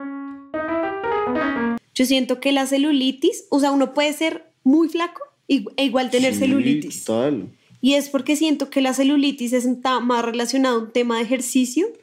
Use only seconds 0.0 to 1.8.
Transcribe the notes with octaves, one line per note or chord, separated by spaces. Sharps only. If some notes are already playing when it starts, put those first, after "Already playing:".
Already playing: C#4
D#4
E4
G4
A#4
G#4
B3
D#4
C#4
A#3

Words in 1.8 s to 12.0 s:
Yo siento que la celulitis, o sea, uno puede ser muy flaco e igual tener Sí, celulitis. Total. Y es porque siento que la celulitis está más relacionada a un tema de ejercicio